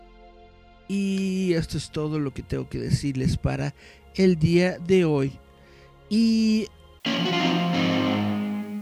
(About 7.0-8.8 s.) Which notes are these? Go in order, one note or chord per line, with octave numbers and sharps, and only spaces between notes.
F3 A#3 C#4
F#4
F4
F3 C4 D#4
G#2 C4 D#4
G#3